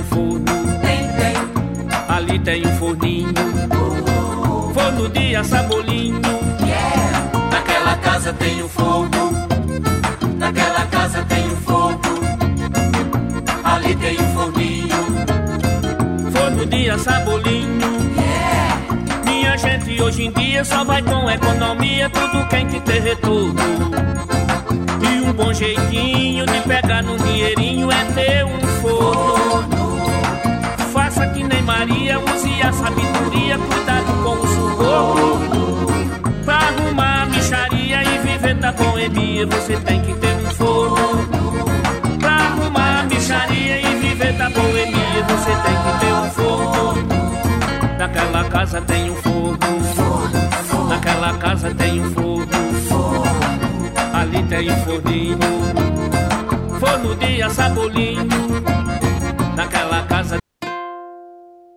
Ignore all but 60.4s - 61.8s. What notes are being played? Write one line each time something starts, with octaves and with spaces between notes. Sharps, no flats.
F4 C5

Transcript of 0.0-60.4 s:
forno, tem, tem. Ali tem um forninho, forno de assabolinho. Naquela casa tem um fogo. Naquela casa tem um fogo. Ali tem um forninho. Forno de assabolinho. Yeah. Minha gente hoje em dia só vai com economia, tudo quente ter retorno. E um bom jeitinho de pegar no dinheirinho é ter um forno. Faça que nem Maria, use a sabedoria, cuidado com o suborno. Da boemia, você tem que ter um forno. Pra arrumar a micharia e viver da boemia, você tem que ter um forno. Naquela casa tem um forno. Naquela casa tem um forno. Ali tem um forninho. Forno de assabolinho. Naquela casa